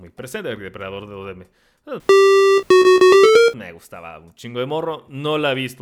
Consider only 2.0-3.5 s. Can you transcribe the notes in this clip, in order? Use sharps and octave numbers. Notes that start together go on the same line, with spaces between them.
G4
F#4
F#4
F#4
G4
A4
A#4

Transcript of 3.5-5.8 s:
me gustaba un chingo de morro. No la he visto